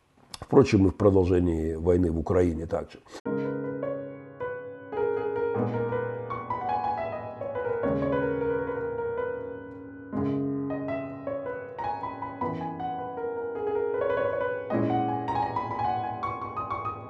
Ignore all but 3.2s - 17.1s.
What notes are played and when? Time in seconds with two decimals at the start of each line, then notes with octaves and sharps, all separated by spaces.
3.25 C#3 G#3 D#4 A#4
3.44 B4
3.64 B4
3.83 C#5
4.40 B4
4.92 G#4
4.97 A#4
5.17 G#4
5.36 A#4
5.55 A#2 G#3 B3 D#4 G#4
5.74 A#4
5.89 A#4
5.92 B4
6.30 C#6
6.50 B5
6.61 F#5
6.69 G#5
6.84 G#5
6.98 E5
7.12 D#5
7.41 C#5
7.55 B4
7.65 A#4
7.69 B4
7.83 D#2 C#3 G#3 C#5
8.02 C#5
8.12 B4
8.22 A#4
8.41 A#4
8.50 B4
8.59 A#4
8.67 B4
8.76 A#4
8.98 A#4
9.17 B4
10.13 F#2 C#3 G#3
10.70 D#5
10.88 E5
11.27 C#5
11.46 B4
11.79 A#5
11.84 G#5
12.03 B5
12.22 B5
12.41 F#2 E3 B3 B5
12.61 G#5
12.80 F#5
12.98 B4
13.17 A#4
13.37 A#4
13.55 G#4
13.67 G#4
13.75 A#4
13.94 B4
14.01 C#5
14.10 B4
14.17 C#5
14.25 B4
14.33 C#5
14.41 B4
14.70 A#2 G#3 C#4 E4 D#5
14.90 F#5
15.08 G#5
15.28 A#5
15.35 G#5
15.42 A#5
15.56 B5
15.71 B5
15.79 G#5
15.84 F#5
16.04 G#5
16.23 C#6
16.42 C#6
16.57 D#6
16.70 C#6
16.85 D#6